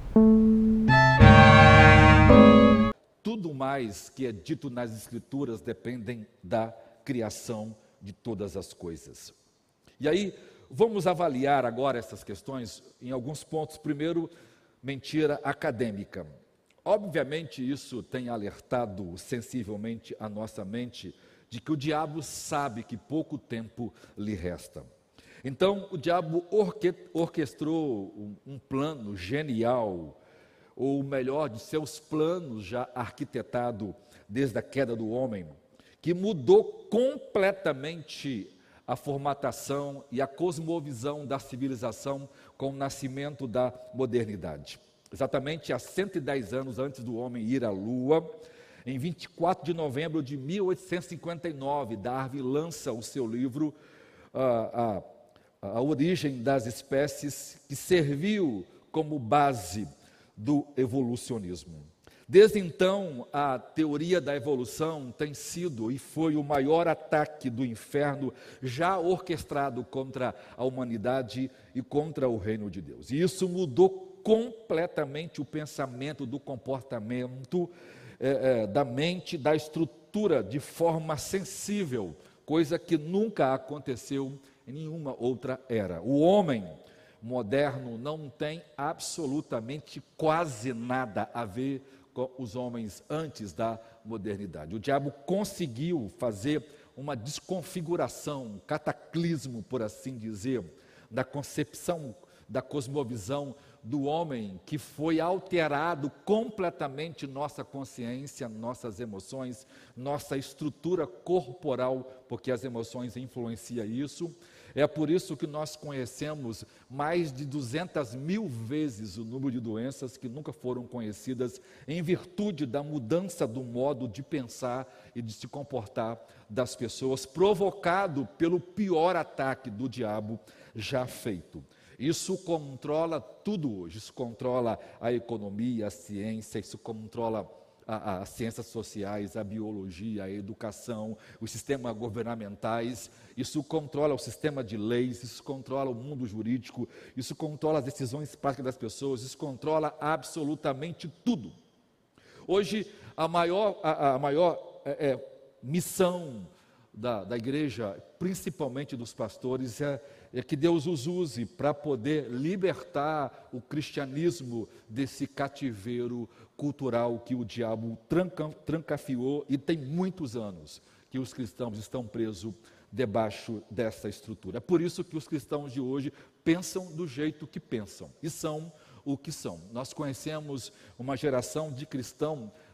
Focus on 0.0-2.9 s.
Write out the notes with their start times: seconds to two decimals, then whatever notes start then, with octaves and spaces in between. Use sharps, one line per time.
0.16 A3
0.88 C3 E5 A5
1.20 D2 G#2 D#3 C#5 G5
2.29 G#2 A3 C4 G#4 B4 C#5 D5